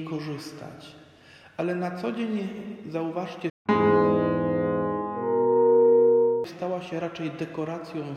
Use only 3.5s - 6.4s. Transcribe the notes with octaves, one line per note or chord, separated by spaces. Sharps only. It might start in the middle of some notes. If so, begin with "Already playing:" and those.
E2 G#2 G#3
B2 A#4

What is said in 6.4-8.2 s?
stała się raczej dekoracją